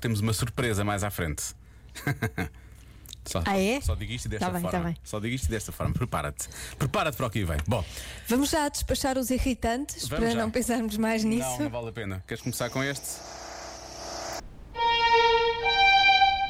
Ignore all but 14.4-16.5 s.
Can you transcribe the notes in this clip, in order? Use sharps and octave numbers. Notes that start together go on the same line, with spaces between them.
A#4
G5